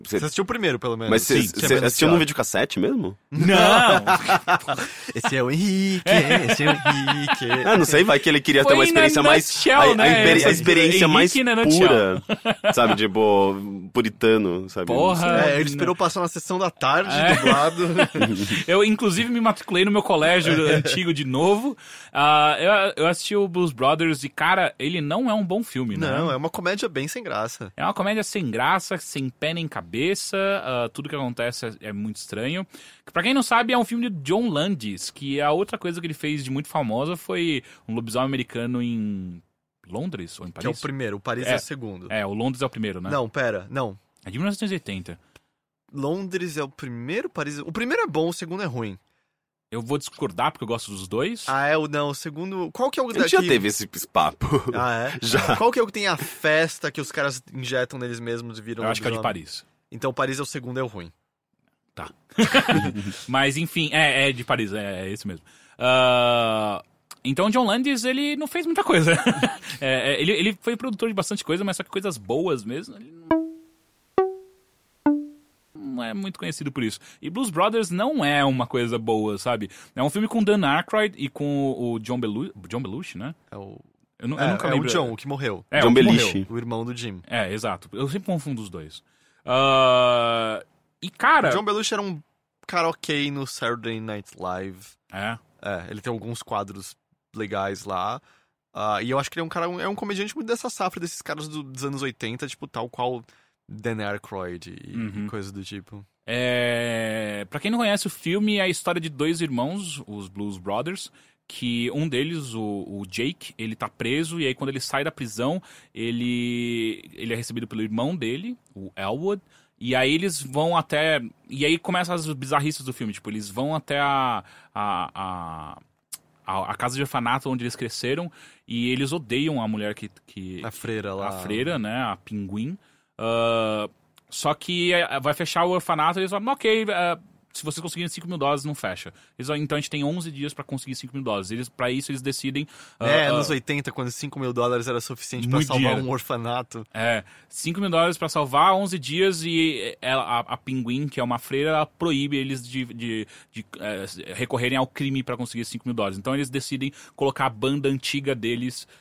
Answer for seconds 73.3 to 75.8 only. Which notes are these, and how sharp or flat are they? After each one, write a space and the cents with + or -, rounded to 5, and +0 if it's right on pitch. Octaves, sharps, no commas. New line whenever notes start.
E4 -35
F#4 +45
D4 +0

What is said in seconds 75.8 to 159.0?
não é muito conhecido por isso. E Blues Brothers não é uma coisa boa, sabe? É um filme com Dan Aykroyd e com o John, Belu John Belushi, né? É o... Eu, É, nunca é o lembro. John, o que morreu. É, John o que morreu. Belushi. O irmão do Jim. É, exato. Eu sempre confundo os dois. Ah, e cara... O John Belushi era um cara ok no Saturday Night Live. É. É, ele tem alguns quadros legais lá. Ah, e eu acho que ele é um cara, é um comediante muito dessa safra, desses caras do- dos anos 80, tipo, tal qual Dan Aykroyd e, Uhum. e coisas do tipo. É... Pra quem não conhece o filme, é a história de dois irmãos, os Blues Brothers, que um deles, o, o Jake, ele tá preso, e aí quando ele sai da prisão, ele, ele é recebido pelo irmão dele, o Elwood, e aí eles vão até... E aí começam as bizarrices do filme, tipo, eles vão até a... a, a a, a casa de orfanato onde eles cresceram e eles odeiam a mulher que, que A freira lá. a freira, né? A pinguim. Ah, só que eh, vai fechar o orfanato e eles falam, ok, eh, se vocês conseguirem 5 mil dólares, não fecha. Eles então a gente tem 11 dias pra conseguir 5 mil dólares. Eles, pra isso eles decidem... ah, É, ah, anos 80, quando 5 mil dólares era suficiente pra Muito salvar dinheiro. um orfanato. É, 5 mil dólares pra salvar 11 dias e ela, a, a Pinguim, que é uma freira, ela proíbe eles de, de, de, eh, recorrerem ao crime pra conseguir 5 mil dólares. Então eles decidem colocar a banda antiga deles